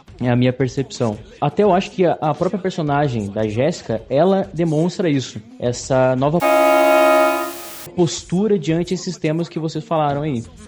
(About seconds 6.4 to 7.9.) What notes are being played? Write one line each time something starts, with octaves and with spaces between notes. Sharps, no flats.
C#4 E4 F4 D#5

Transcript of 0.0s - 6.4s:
é a minha percepção. Até eu acho que a, a própria personagem da Jéssica, ela demonstra isso, essa nova